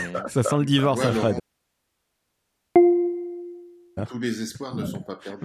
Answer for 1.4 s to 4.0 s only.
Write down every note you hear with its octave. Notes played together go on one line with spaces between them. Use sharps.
F4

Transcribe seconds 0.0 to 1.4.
Ça sent le divorce, ouais.